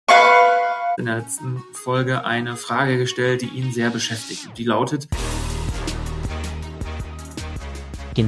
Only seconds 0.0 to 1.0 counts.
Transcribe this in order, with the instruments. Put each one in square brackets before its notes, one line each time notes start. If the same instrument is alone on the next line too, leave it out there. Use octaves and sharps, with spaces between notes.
[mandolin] B4 F5 B5 C#6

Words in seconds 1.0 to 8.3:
in der letzten Folge eine Frage gestellt, die ihn sehr beschäftigt. Die lautet, Gehen